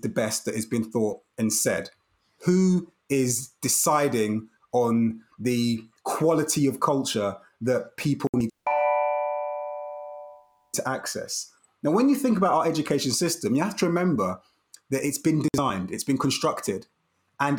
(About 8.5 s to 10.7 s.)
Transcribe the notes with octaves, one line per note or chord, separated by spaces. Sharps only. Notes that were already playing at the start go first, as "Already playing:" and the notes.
D5 F#5 A5 B5 D7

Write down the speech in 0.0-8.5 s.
the best that has been thought and said? Who is deciding on the quality of culture that people need